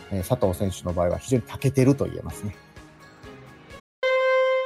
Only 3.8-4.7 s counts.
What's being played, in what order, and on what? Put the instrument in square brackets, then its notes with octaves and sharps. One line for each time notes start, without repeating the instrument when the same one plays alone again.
[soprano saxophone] C5